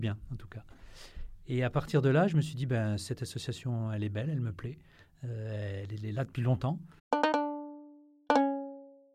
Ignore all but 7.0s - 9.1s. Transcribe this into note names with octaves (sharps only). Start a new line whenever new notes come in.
D4
D#4
D4
D4
C#4